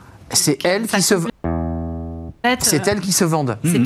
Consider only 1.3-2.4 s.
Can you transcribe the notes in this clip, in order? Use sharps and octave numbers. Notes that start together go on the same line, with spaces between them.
E2